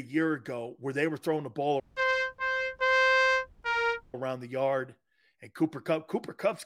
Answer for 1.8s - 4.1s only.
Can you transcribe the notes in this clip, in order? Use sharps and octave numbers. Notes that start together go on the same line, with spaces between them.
C5
C5
C5
A#4